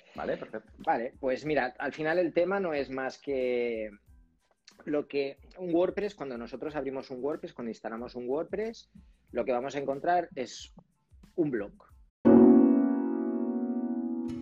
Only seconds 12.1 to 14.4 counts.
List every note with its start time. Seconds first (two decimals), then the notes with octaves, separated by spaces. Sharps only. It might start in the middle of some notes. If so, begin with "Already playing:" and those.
12.25 A#3 B3 C#4 E4 F#4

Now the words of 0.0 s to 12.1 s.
¿vale? perfecto. Vale, pues mira, al final el tema no es más que lo que un WordPress, cuando nosotros abrimos un WordPress, cuando instalamos un WordPress, lo que vamos a encontrar es un blog,